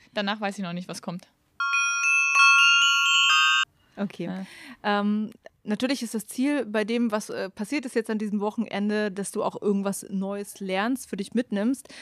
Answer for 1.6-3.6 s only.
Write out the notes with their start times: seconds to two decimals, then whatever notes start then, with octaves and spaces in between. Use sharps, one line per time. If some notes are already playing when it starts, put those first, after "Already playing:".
Already playing: C#6 F6
1.73 D#7
2.03 E7
2.35 C#6 F6 E7
2.58 F7
2.82 F#7
3.06 G7
3.14 F#7
3.24 G7
3.29 D#6 G6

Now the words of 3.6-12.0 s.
Okay. Ja. Ähm, natürlich ist das Ziel bei dem, was äh, passiert ist jetzt an diesem Wochenende, dass du auch irgendwas Neues lernst, für dich mitnimmst.